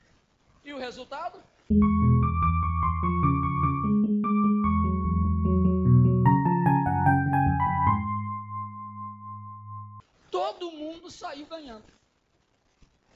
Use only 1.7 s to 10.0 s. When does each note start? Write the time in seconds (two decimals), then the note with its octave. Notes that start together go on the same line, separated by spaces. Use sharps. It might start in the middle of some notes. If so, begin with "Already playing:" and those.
Already playing: E2 G#3
1.82 E2 C#6
2.02 B2
2.22 E2 D6
2.42 E2 D6
2.63 E2 C#6
2.83 E2 C6
3.03 F3 C#6
3.23 C#3 D6
3.43 F2 C#6
3.63 C#3 D6
3.84 G#3
4.04 G#3
4.24 G#3 D6
4.44 G#3
4.64 E2 C#6
4.84 F#3
5.04 E2
5.25 E2
5.45 F#3
5.65 F#3
5.85 B2
6.05 F#3
6.25 C#3 A#5
6.45 F3 A5
6.66 C#3 G#5
6.86 F#2 F#5
7.06 C#3 G5
7.26 C#3
7.33 G#5
7.46 F2
7.60 B5
7.67 F2
7.87 G#2 C6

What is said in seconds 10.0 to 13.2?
Todo mundo saiu ganhando.